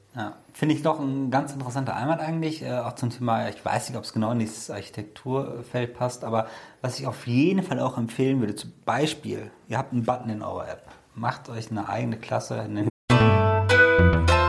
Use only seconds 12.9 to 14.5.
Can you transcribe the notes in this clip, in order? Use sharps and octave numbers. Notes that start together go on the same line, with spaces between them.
B2 A3 E4 A4 D5
A2
G2
B3 E4 B4
F2
E2
F4 C5 E5 A5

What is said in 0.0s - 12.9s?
Ja, finde ich doch ein ganz interessanter Einwand eigentlich, äh, auch zum Thema, ich weiß nicht, ob es genau in dieses Architekturfeld passt, aber was ich auf jeden Fall auch empfehlen würde, zum Beispiel, ihr habt einen Button in eurer App, macht euch eine eigene Klasse, nennt mhm.